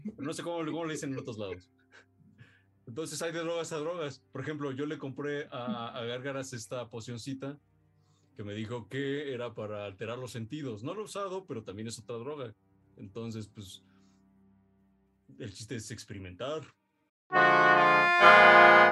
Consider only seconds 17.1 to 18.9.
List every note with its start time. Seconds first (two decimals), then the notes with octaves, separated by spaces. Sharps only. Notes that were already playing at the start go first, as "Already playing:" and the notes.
17.33 D3 F3 G#3 F#4
17.76 F4
18.19 A#2 F3 G#3 B3